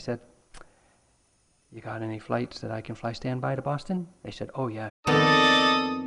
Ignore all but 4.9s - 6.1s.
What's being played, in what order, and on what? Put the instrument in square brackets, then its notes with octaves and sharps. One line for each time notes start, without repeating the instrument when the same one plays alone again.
[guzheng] F2 D#3 B3 [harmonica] D#4 A4 D5 [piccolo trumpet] D#6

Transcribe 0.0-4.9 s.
said, You got any flights that I can fly standby to Boston? They said, Oh, yeah,